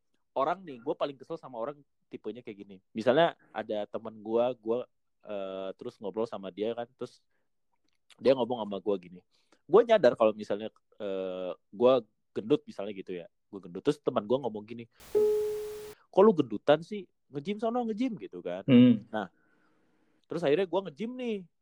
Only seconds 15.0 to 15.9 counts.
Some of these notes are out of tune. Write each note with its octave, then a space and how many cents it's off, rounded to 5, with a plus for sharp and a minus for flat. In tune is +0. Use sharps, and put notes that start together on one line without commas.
G#4 +35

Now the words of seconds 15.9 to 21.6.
kok lu gendutan sih? Ngejim sono ngejim gitu kan. Hmm. Nah, terus akhirnya gue ngejim nih